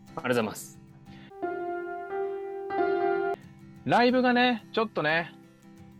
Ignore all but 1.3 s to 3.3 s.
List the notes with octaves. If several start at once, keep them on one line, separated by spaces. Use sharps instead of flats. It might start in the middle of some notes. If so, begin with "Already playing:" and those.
Already playing: G4
F4
G4
G4
F4
G4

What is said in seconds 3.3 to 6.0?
ライブがね、ちょっとね、